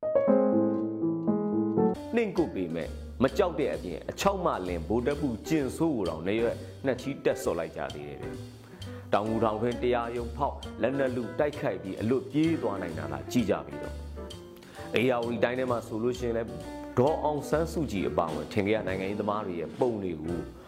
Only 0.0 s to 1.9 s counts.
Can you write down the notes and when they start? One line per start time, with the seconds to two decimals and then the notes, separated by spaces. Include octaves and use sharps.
0.03 D#5
0.15 C#5
0.27 G#3 C4 C5
0.52 A2
0.77 A2
1.02 E3
1.27 G#3
1.52 A2
1.77 F#3 A3 A4